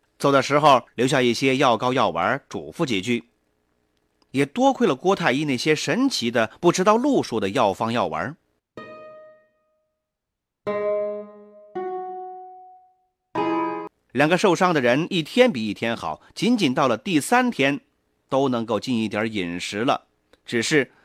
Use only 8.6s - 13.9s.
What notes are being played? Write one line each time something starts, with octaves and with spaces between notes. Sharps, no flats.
D#5
G#3
F#4
F3 E4 G#4 D#5 A#5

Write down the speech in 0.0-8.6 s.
走的时候留下一些药膏药丸，嘱咐几句。也多亏了郭太医那些神奇的、不知道路数的药方药丸，